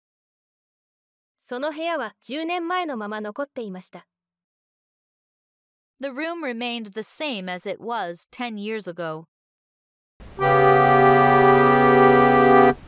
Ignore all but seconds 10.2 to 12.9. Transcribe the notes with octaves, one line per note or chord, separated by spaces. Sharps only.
C#3 B3 G4